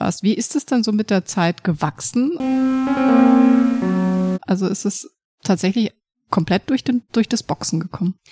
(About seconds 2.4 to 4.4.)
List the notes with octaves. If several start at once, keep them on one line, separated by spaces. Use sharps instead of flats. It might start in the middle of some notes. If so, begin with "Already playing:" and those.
Already playing: C4
C#4
C4
A#3
C4
F#3